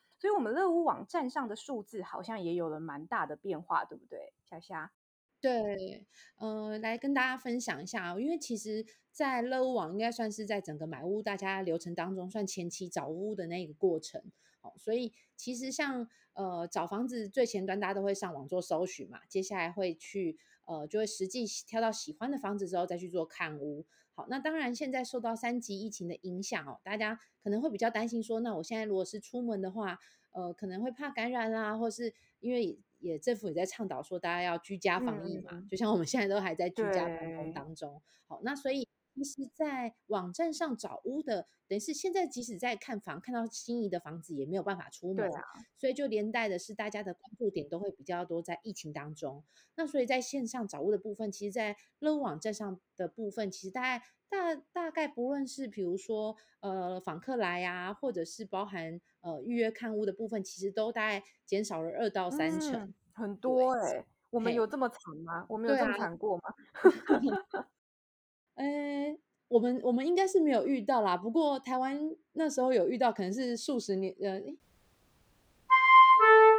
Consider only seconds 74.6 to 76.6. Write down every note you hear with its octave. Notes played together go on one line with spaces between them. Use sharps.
C6
A4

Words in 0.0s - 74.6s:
所以，我们乐屋网站上的数字好像也有了蛮大的变化，对不对，虾虾？对，呃，来跟大家分享一下，因为其实，在乐屋网应该算是在整个买屋大家流程当中，算前期找屋的那个过程。哦，所以其实像呃找房子最前端，大家都会上网做搜寻嘛，接下来会去呃就会实际挑到喜欢的房子之后，再去做看屋。好，那当然现在受到三级疫情的影响哦，大家可能会比较担心说，那我现在如果是出门的话，呃，可能会怕感染啊，或是因为。也政府也在倡导说，大家要居家防疫嘛，就像我们现在都还在居家办公当中。好，那所以。其实，在网站上找屋的，等于是现在即使在看房，看到心仪的房子也没有办法出门，所以就连带的是大家的关注点都会比较多在疫情当中。那所以在线上找屋的部分，其实，在乐屋网站上的部分，其实大概大大概不论是比如说呃访客来呀，或者是包含呃预约看屋的部分，其实都大概减少了二到三成，很多哎。我们有这么惨吗？我们有这么惨过吗？呃，我们我们应该是没有遇到啦。不过台湾那时候有遇到，可能是数十年，呃，